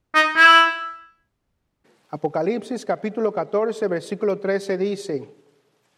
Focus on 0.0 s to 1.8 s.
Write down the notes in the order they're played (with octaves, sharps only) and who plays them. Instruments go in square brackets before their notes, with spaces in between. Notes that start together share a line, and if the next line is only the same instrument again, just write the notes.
[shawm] D#4
E4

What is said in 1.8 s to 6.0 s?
Apocalipsis capítulo 14, versículo 13 dice,